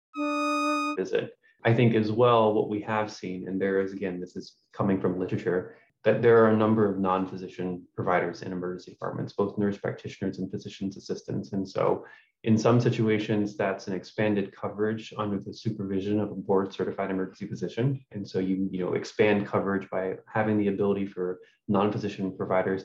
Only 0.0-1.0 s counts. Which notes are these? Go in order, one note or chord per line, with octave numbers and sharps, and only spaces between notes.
D4 D#6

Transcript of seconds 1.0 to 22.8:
visit. I think as well, what we have seen, and there is again, this is coming from literature, that there are a number of non physician providers in emergency departments, both nurse practitioners and physician's assistants. And so, in some situations, that's an expanded coverage under the supervision of a board certified emergency physician. And so, you, you know, expand coverage by having the ability for non physician providers